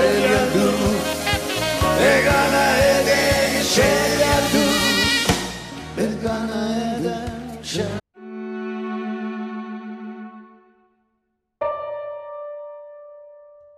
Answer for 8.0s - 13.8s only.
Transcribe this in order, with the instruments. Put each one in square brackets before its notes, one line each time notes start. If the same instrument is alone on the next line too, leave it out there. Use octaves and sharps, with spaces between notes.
[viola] A3 F#4
[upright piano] C#5 D5 A#5 D6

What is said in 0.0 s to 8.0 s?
ילדות. בגן העדן של ילדות. בגן העדן של